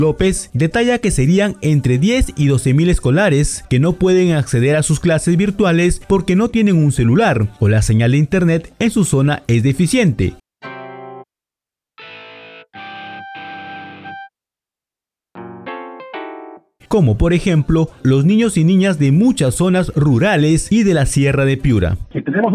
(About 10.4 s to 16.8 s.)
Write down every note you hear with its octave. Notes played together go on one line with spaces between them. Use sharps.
C3 F#3 C4 E5 G5 A#5
A4 B4 E5
G#2 F3 D5 G5
G2 D3 E3
G5
F#2 A#2
C4 C#4 F4 A4 C#5
C5
D#4 E4 F#4 G4 A4 F#5